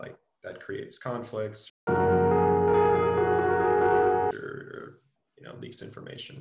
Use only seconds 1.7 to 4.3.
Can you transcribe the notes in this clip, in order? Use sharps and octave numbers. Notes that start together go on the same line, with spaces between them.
F#2 C#3 F3 A#3 F#4 A#4
G#4
A#4
G#4
G#4
F#4
F#4
A#4
G#4
F#4 A#4
G#4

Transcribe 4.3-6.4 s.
or, you know leaks information,